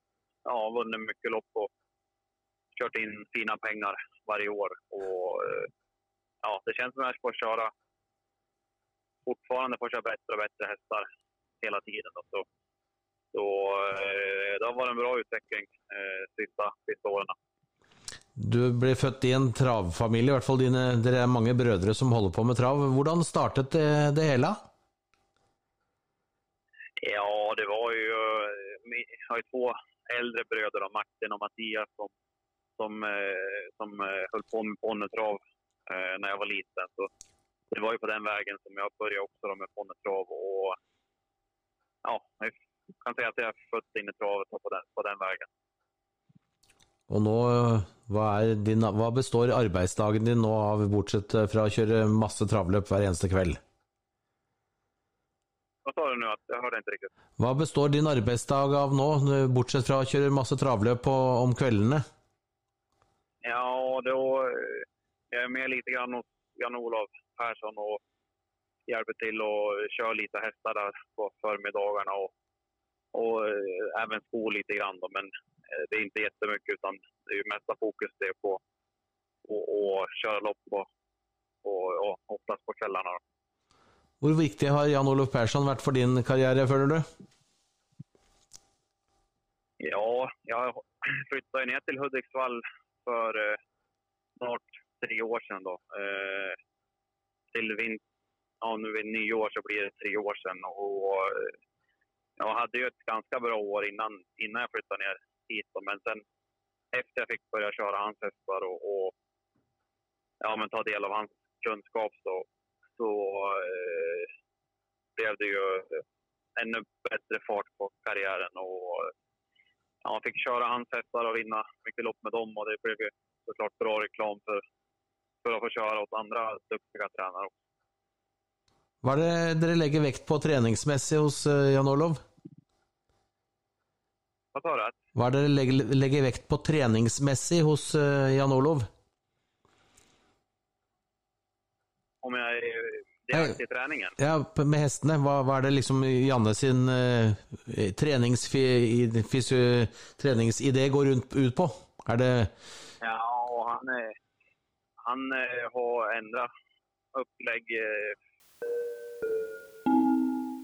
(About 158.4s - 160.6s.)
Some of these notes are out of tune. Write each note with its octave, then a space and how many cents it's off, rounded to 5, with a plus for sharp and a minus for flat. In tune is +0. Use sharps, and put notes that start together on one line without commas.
A#4 +40
A4 +10
C4 -15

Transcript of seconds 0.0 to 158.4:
ja, vunnit mycket lopp och kört in fina pengar varje år. Och, eh, ja, det känns som att jag får köra fortfarande får köra bättre och bättre hästar hela tiden. Då. Så, så eh, det har varit en bra utveckling eh, sista, sista åren. Du ble født i en travfamilie, i hvert fall dine, dere er mange brødre som holder på med trav. Hvordan startet det, det hele? Ja, det var ju... Eh, jag har ju två äldre bröder, då, Martin och Mattias, som, som, eh, som eh, höll på med ponnytrav när jag var liten. Så det var ju på den vägen som jag började också med ponnytrav. Och ja, jag kan säga att jag är född in i travet på den, på den vägen. Og nå, eh, hva, er din, hva består arbeidsdagen din nå av, bortsett fra å kjøre masse travløp hver eneste kveld? Vad sa du nu? Att, jag hörde inte riktigt. Hva består din arbeidsdag av nå, bortsett fra å kjøre masse travløp på, om kveldene? Ja, då eh, jag är med lite grann hos Jan-Olof Persson och hjälper till och kör lite hästar där på förmiddagarna och, och eh, även sko lite grann. Men eh, det är inte jättemycket utan det är ju mesta fokus det är på att köra lopp och, och, och oftast på kvällarna. Hvor viktig har Jan-Olof Persson vært for din karriere, føler du? Ja, jag flyttade ner till Hudiksvall för eh, snart tre år sedan. Då. Eh, till vin- ja, nu vid nyår så blir det tre år sedan. Och, eh, jag hade ju ett ganska bra år innan, innan jag flyttade ner hit. Men sen efter jag fick börja köra hans hästar och, och ja, men ta del av hans kunskap så, så eh, blev det ju ännu bättre fart på karriären. Och, ja, jag fick köra hans hästar och vinna mycket lopp med dem och det blev ju såklart bra reklam för, för att få köra åt andra duktiga tränare också. Hva er det dere legger vekt på treningsmessig hos eh, Jan-Olof? Vad sa du? Hva er det dere legger, legger vekt på treningsmessig hos eh, Jan-Olof? Om jag är delaktig i träningen? Ja, med hestene. Hva, hva er det liksom Janne sin eh, treningsfi, i- fysio- treningsidé går rundt, ut på? Er det Ja, och han, är, han eh, har ändrat upplägg eh,